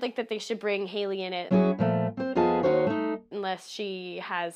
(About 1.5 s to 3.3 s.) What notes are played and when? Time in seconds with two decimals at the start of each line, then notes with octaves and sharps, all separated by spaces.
1.51 F#3 C#4 E4 F#4 G#4
1.79 A#2 F3 A3
2.17 C4 C5
2.35 F2 B3 F4 G#4 D#5 A5
2.63 D#2 G#2 D#4 F#4 C5 C#5
2.87 A3 D#4